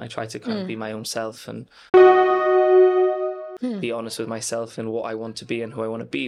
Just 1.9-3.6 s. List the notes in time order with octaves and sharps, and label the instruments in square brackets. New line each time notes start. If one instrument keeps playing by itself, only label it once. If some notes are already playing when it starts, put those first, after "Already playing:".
[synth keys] F#4 D#5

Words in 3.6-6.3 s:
be honest with myself and what I want to be and who I want to be.